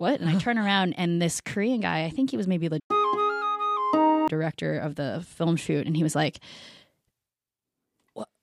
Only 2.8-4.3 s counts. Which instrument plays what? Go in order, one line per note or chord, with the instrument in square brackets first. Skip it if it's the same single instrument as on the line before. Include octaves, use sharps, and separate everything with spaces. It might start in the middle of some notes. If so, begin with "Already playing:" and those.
[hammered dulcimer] G#4 [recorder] D#6
[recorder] C6
[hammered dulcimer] G#4 [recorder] D#6
[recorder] F6
D#6
D#6
C6
[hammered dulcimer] D#4 [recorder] A#5